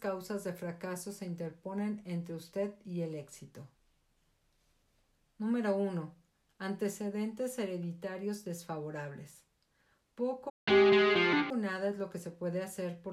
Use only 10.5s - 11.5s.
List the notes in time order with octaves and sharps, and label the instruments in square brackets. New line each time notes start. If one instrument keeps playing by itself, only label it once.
[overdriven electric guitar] G#3 [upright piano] G4
[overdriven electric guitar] G#3
F3
D3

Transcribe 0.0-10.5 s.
causas de fracaso se interponen entre usted y el éxito. Número 1. Antecedentes hereditarios desfavorables. Poco